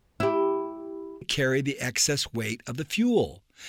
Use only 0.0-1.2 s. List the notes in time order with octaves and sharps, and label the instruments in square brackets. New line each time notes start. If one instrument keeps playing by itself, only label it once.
[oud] E4 G4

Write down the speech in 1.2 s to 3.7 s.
carry the excess weight of the fuel.